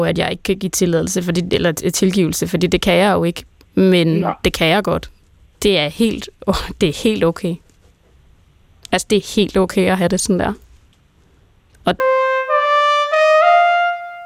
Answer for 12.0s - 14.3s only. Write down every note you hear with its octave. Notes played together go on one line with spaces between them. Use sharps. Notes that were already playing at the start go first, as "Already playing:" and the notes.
Already playing: C5
D5
D#5
F5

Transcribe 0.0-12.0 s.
at jeg ikke kan give tilladelse, fordi, eller tilgivelse, fordi det kan jeg jo ikke. Men Nå. det kan jeg godt. Det er helt, oh, det er helt okay. Altså, det er helt okay at have det sådan der. Og